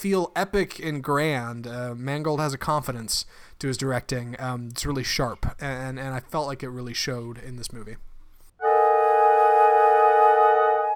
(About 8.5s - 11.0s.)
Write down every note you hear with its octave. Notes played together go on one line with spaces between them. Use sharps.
A4 A#4 D#5 F#5 G#5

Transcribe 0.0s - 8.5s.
feel epic and grand. Uh, Mangold has a confidence to his directing. Um, it's really sharp, and and I felt like it really showed in this movie.